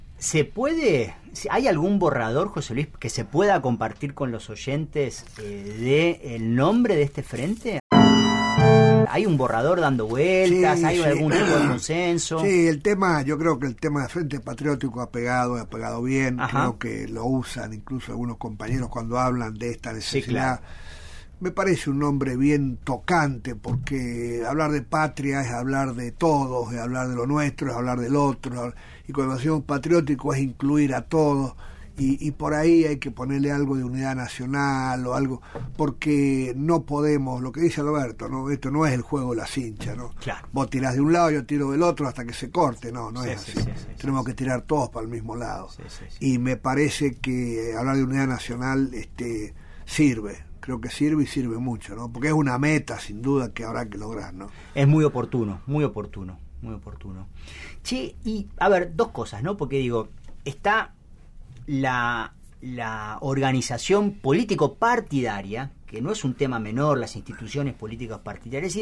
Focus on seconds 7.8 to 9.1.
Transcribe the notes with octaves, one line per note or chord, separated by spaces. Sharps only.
A#1 A2 C3 B5
B2 D#3 A3 G5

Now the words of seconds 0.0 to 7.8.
¿se puede, si- hay algún borrador, José Luis, que se pueda compartir con los oyentes eh, de el nombre de este frente?